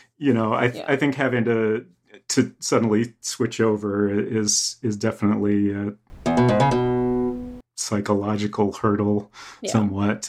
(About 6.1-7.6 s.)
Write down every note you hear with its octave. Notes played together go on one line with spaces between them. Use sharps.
E2
B2
G#2
C#3
B2